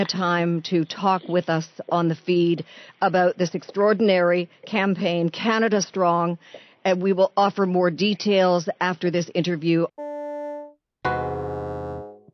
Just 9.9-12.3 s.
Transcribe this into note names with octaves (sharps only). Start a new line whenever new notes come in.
D4
E2 G#2 C3 G#3 F#4 B4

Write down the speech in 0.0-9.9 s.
the time to talk with us on the feed about this extraordinary campaign, Canada Strong, and we will offer more details after this interview